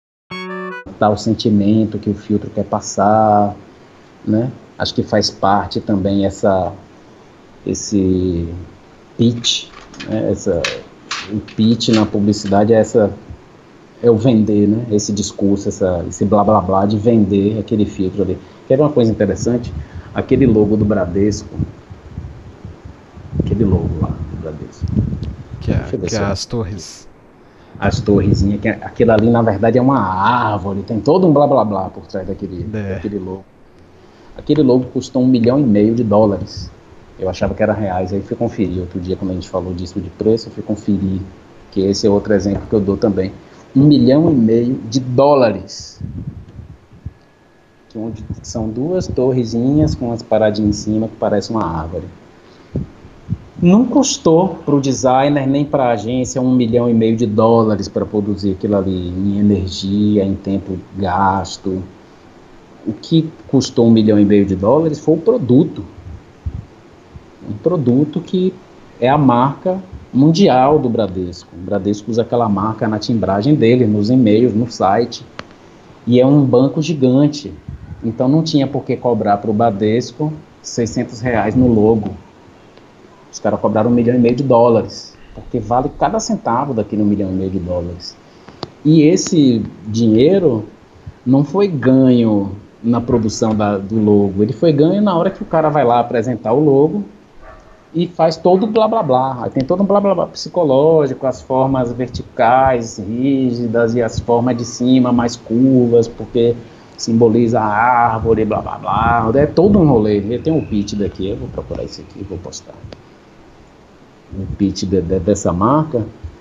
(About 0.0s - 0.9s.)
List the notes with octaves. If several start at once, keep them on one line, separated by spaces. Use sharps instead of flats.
F#3 C#6
D5
B4